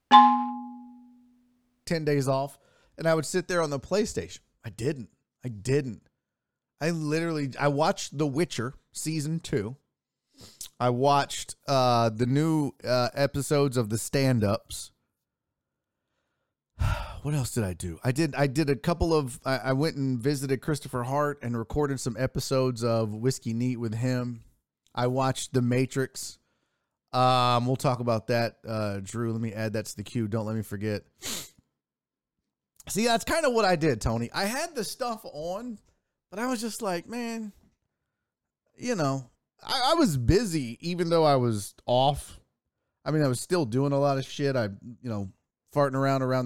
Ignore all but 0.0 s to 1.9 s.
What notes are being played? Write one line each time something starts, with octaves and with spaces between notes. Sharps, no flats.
B3 G#5 C6